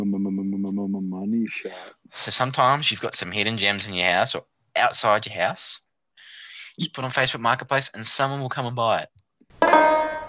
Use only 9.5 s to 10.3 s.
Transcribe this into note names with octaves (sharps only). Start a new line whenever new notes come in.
E4
F4
D#4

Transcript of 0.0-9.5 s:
money shot. So sometimes you've got some hidden gems in your house or outside your house. You put on Facebook Marketplace and someone will come and buy it.